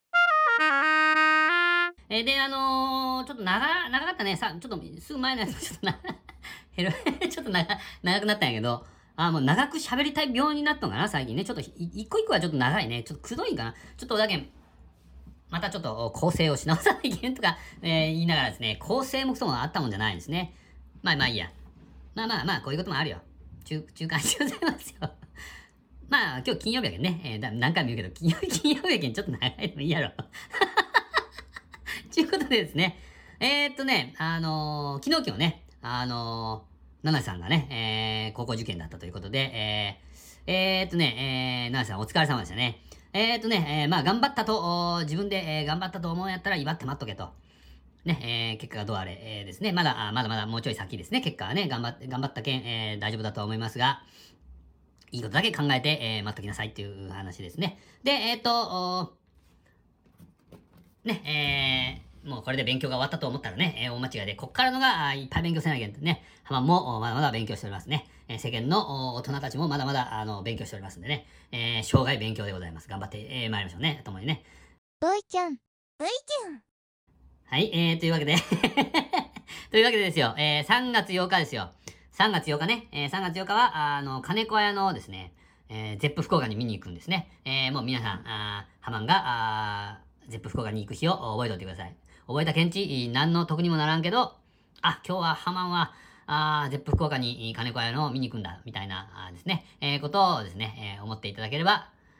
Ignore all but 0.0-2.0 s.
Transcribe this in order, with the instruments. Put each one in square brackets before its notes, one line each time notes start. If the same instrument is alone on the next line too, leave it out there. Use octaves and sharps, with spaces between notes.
[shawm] F5
F5
D#5
A#4
D#4
C#4
D#4
D#4
F4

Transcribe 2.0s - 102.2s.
えー、で、あのー、ちょっと長、長かったね。さ、ちょっと、すぐ前のやつ、 ちょっとな、減る、ちょっと長、長くなったんやけど、あーもう長く喋りたい病になったのかな、最近ね。ちょっと、一個一個はちょっと長いね。ちょっとくどいんかな。ちょっとだけ、またちょっと構成をし直さないといけんとか、えー言いながらですね、構成もクソもあったもんじゃないんですね。まあまあいいや。まあまあまあ、こういうこともあるよ。中、中間でございますよ。まあ、今日金曜日やけんね。えー何回も言うけど、 金曜日、金曜日やけんちょっと長いでもいいやろ。ということでですね。えー、っとね、あのー昨日今日ね、あのー、ナナさんがね、えー、高校受験だったということで、えー、えー、っとね、えー、ナナさんお疲れ様でしたね。えー、っとね、えー、まあ頑張ったと、自分で、えー頑張ったと思うんやったら威張って待っとけと。ね、えー、結果がどうあれ、えーですね。まだ、あまだまだもうちょい先ですね。結果はね、頑張って、頑張ったけん、えー大丈夫だと思いますが、いいことだけ考えて、えー待っときなさいっていう話ですね。で、えーっと、おね、えー、もうこれで勉強が終わったと思ったらね、えー大間違いで、こっからのがいっぱい勉強せなきゃね。ハマンもおまだまだ勉強しておりますね。えー世間のお大人たちもまだまだあの勉強しておりますんでね。えー生涯勉強でございます。頑張って、えー参りましょうね。ともにね。V キュン V キュンはい、えー、というわけで、というわけでですよ、えー、3月8日ですよ。3月8日ね、えー、3月8日は、あの、カネコアヤノですね、えー、 Zepp 福岡に見に行くんですね。えー、もう皆さん、あハマンが、あ Zepp 福岡に行く日を覚えておいてください。覚えたけんち、何の得にもならんけど、あ、今日はハマンは、あ Zepp 福岡にカネコアヤノ見に行くんだ、みたいな、あですね、えー、ことをですね、えー、思っていただければ、